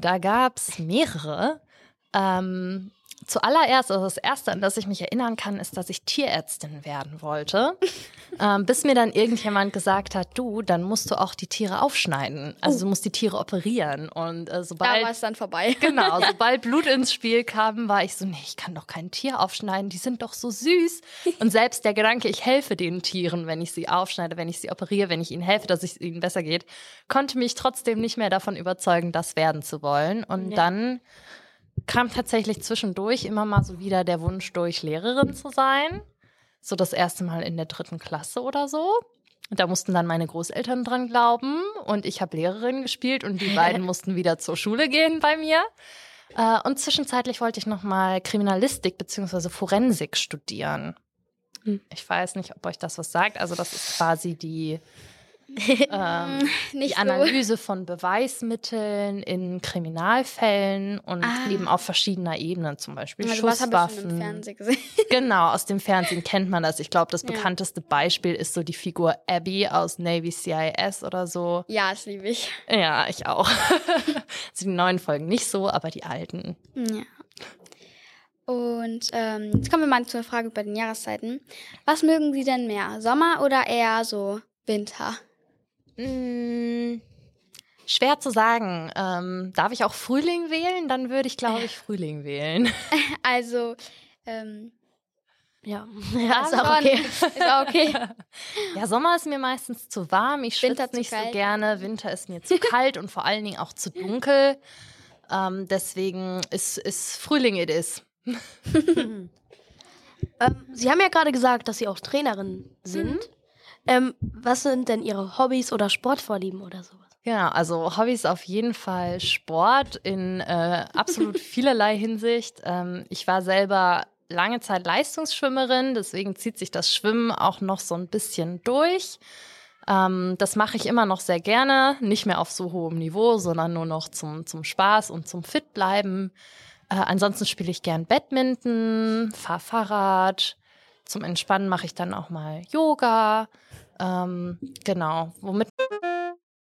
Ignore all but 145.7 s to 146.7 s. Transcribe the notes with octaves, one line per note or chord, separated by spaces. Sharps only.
C5
G#4
F4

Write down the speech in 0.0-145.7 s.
da gab's mehrere. Ähm, zuallererst, also das erste, an das ich mich erinnern kann, ist, dass ich Tierärztin werden wollte. ähm, bis mir dann irgendjemand gesagt hat, du, dann musst du auch die Tiere aufschneiden. Also du musst die Tiere operieren. Und äh, Da sobald war es dann vorbei. Genau, sobald Blut ins Spiel kam, war ich so, nee, ich kann doch kein Tier aufschneiden, die sind doch so süß. Und selbst der Gedanke, ich helfe den Tieren, wenn ich sie aufschneide, wenn ich sie operiere, wenn ich ihnen helfe, dass es ihnen besser geht, konnte mich trotzdem nicht mehr davon überzeugen, das werden zu wollen. Und Ja. dann kam tatsächlich zwischendurch immer mal so wieder der Wunsch durch, Lehrerin zu sein. So das erste Mal in der dritten Klasse oder so. Und da mussten dann meine Großeltern dran glauben und ich habe Lehrerin gespielt und die beiden mussten wieder zur Schule gehen bei mir. Äh, Und zwischenzeitlich wollte ich noch mal Kriminalistik beziehungsweise Forensik studieren. Hm. Ich weiß nicht, ob euch das was sagt. Also das ist quasi die, ähm, Nicht die Analyse von Beweismitteln in Kriminalfällen und Ah. eben auf verschiedener Ebene, zum Beispiel so. Also was habe ich schon im Schusswaffen. Fernsehen gesehen. Genau, aus dem Fernsehen kennt man das. Ich glaube, das Ja. bekannteste Beispiel ist so die Figur Abby aus Navy CIS oder so. Ja, das liebe ich. Ja, ich auch. also die neuen Folgen nicht so, aber die alten. Ja. Und ähm, jetzt kommen wir mal zur Frage bei den Jahreszeiten. Was mögen Sie denn mehr? Sommer oder eher so Winter? Mm, schwer zu sagen. Ähm, darf ich auch Frühling wählen? Dann würde ich, glaube ich, Frühling wählen. Also, ähm, Ja, ja ist auch okay. Ist auch okay. Ja, Sommer ist mir meistens zu warm. Ich schwitze nicht so kalt. gerne. Winter ist mir zu kalt und vor allen Dingen auch zu dunkel. Ähm, deswegen ist, ist Frühling it is. ähm, Sie haben ja gerade gesagt, dass Sie auch Trainerin sind. Ähm, was sind denn Ihre Hobbys oder Sportvorlieben oder sowas? Genau, also Hobbys auf jeden Fall Sport in äh, absolut vielerlei Hinsicht. Ähm, ich war selber lange Zeit Leistungsschwimmerin, deswegen zieht sich das Schwimmen auch noch so ein bisschen durch. Ähm, das mache ich immer noch sehr gerne, nicht mehr auf so hohem Niveau, sondern nur noch zum, zum Spaß und zum Fit bleiben. Äh, ansonsten spiele ich gern Badminton, fahre Fahrrad. Zum Entspannen mache ich dann auch mal Yoga. Ähm, genau. Womit